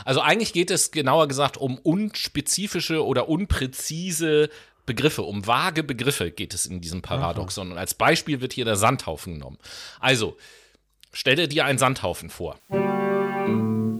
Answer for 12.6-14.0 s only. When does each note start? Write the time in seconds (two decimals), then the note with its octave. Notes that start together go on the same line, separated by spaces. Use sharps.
12.72 D3 G3 A#3 F#4
13.47 A2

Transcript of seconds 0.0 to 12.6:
Also eigentlich geht es genauer gesagt um unspezifische oder unpräzise Begriffe, um vage Begriffe geht es in diesem Paradoxon. Und als Beispiel wird hier der Sandhaufen genommen. Also, stelle dir einen Sandhaufen vor.